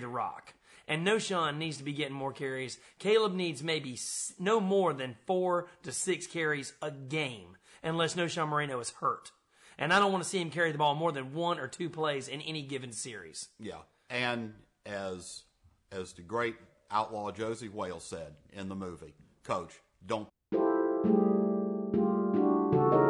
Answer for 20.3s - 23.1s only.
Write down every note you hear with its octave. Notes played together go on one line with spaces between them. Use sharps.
E4 F4 G4 A4 C5
G3 A3 G4 G#4
G3 A3 A#3 F4 G4 G#4
D4 E4 F#4 G4
C#3 E3 F3 F#4 A4
D#4 E4 G#4 A#4 C#5 D#5